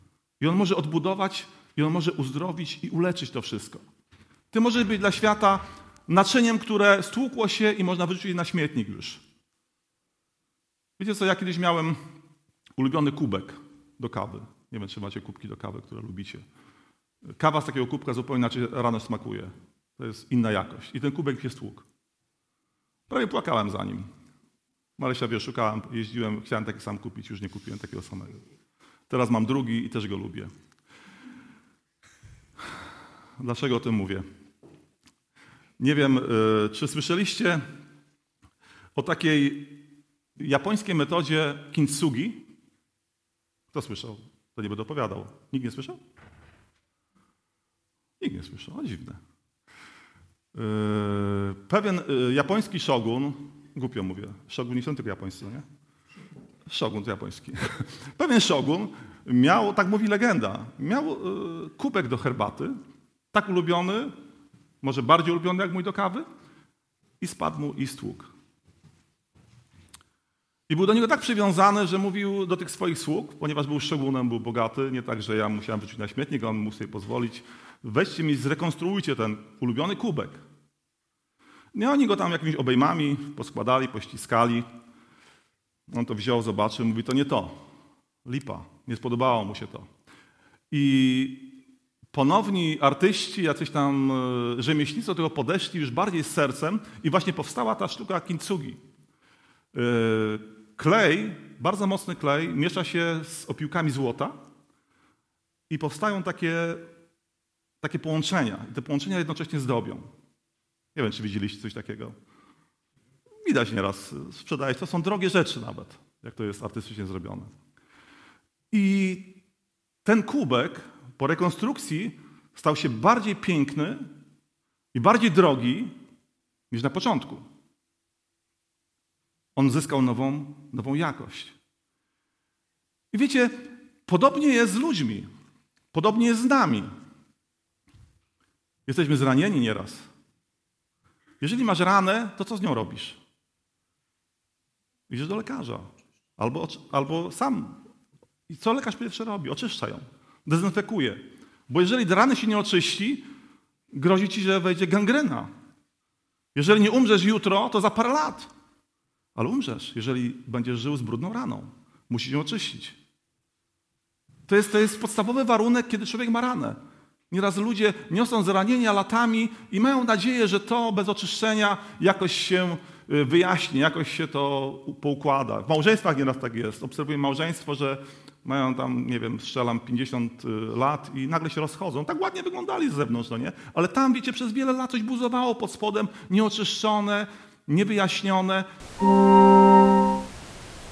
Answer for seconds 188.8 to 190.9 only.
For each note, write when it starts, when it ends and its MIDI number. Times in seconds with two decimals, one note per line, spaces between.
189.02 190.26 55
189.02 190.26 60
189.02 190.26 82